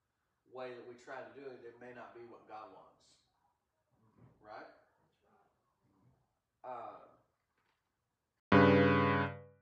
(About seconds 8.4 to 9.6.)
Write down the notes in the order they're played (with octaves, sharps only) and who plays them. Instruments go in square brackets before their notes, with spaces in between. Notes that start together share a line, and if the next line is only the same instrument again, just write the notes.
[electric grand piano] G2 C#3 B4